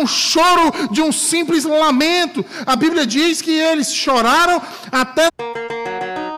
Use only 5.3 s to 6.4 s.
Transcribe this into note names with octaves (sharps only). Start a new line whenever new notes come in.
A#3
A#3
A#3
F#3
F#3
D#4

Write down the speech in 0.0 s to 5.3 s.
um choro de um simples lamento. A Bíblia diz que eles choraram até